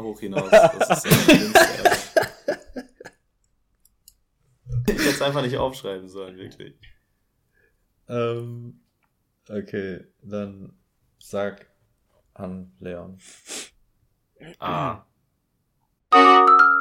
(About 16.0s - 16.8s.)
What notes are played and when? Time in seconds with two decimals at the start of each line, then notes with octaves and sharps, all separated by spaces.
16.12 C#4 F#4 A#4 D#6
16.25 D6
16.36 D#6
16.47 E6
16.59 F6